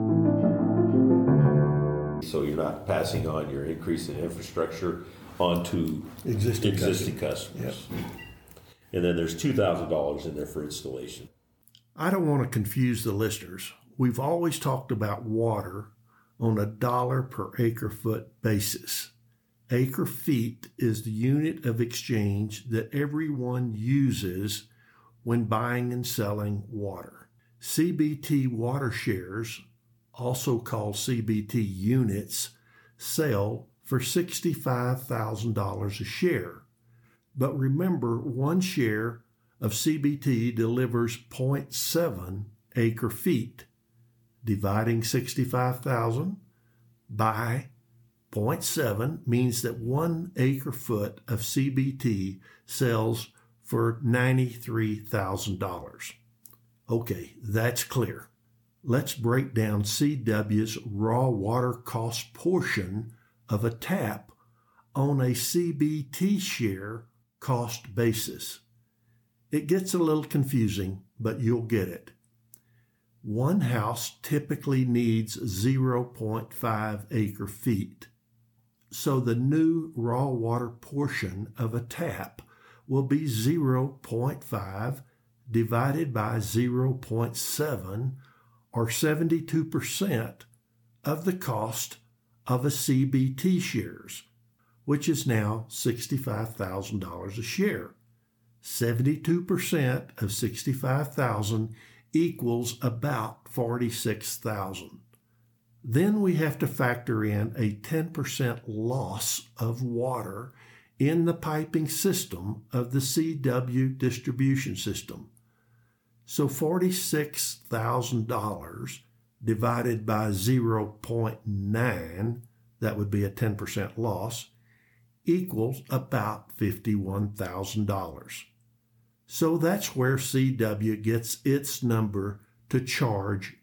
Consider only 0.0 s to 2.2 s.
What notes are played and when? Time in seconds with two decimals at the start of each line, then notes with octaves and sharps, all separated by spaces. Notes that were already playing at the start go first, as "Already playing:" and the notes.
Already playing: A2
0.09 E3
0.25 D4
0.43 A#1
0.59 A2
0.77 F4
0.93 C3
1.10 F3
1.27 D2
1.44 D2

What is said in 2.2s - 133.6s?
So you're not passing on your increase in infrastructure onto Existing existing customers. And then there's two thousand dollars in there for installation. I don't want to confuse the listeners. We've always talked about water on a dollar per acre foot basis. Acre feet is the unit of exchange that everyone uses when buying and selling water. CBT water shares, also called CBT units, sell for $65,000 a share. But remember, one share of CBT delivers 0.7 acre feet. Dividing 65,000 by 0.7 means that one acre foot of CBT sells for $93,000. Okay, that's clear. Let's break down CW's raw water cost portion of a tap on a CBT share cost basis. It gets a little confusing, but you'll get it. One house typically needs 0.5 acre feet. So the new raw water portion of a tap will be 0.5 divided by 0.7 or 72% of the cost of a CBT shares, which is now $65,000 a share. 72% of 65,000 equals about 46,000. Then we have to factor in a 10% loss of water in the piping system of the CW distribution system. So $46,000 divided by 0.9, that would be a 10% loss, equals about $51,000. So that's where CW gets its number to charge